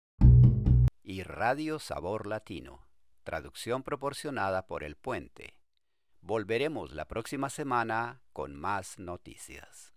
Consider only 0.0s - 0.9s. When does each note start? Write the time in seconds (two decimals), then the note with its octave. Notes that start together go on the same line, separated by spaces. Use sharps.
0.21 B1 F2
0.43 G#1
0.66 B1